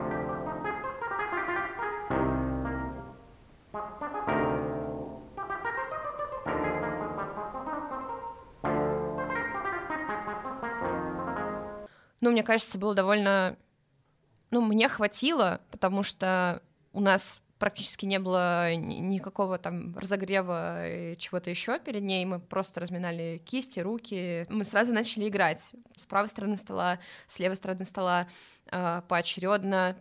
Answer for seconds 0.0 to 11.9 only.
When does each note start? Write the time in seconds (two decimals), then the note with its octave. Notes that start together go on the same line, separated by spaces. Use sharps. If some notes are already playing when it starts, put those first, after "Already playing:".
Already playing: D2 C3 F3
0.11 G4
0.29 G4
0.46 D#4
0.64 G#4
0.84 C5
1.01 A#4
1.11 G4
1.19 G#4
1.32 F4
1.37 G4
1.48 F4
1.56 G4
1.79 A#4
1.82 G#4
2.10 C2 C3 D#3
2.65 A#3
3.74 G#3
4.01 D4
4.14 G#4
4.27 D2 C3 D#3 A#4
5.37 G4
5.50 G4
5.65 A#4
5.77 C5
5.91 D#5
6.04 D5
6.19 D5
6.32 C5
6.46 D#2 D3 F3 A#4
6.64 G#4
6.82 A#3
7.00 G#3
7.18 G3
7.37 G#3
7.54 C4
7.67 D#4
7.73 D4
7.91 C4
8.01 C5
8.09 A#4
8.64 D2 D3 F3
9.18 C5
9.30 C5
9.35 A#4
9.55 G4
9.65 G4
9.72 F4
9.90 D#4
10.09 G#3
10.27 G#3
10.45 C4
10.63 A#3
10.81 F2 D#3
11.19 C4
11.27 A#3
11.36 G#3